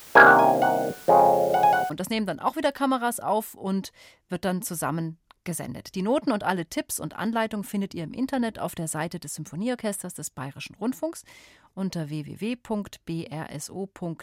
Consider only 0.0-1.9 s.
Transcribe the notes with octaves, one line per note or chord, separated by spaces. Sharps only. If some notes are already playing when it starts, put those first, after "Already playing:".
C2 C3 D#3 A#3 C#4 G#5
F#5
G#5
F#5
F2 C#3 G#3 C#4
F#5
G#5
F#5